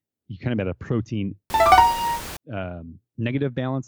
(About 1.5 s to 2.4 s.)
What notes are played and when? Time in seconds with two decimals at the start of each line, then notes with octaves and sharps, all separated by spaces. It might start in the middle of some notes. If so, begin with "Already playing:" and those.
1.54 A5
1.60 E5
1.66 D6
1.72 F#5
1.78 A#5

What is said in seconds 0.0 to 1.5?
you kind of at a protein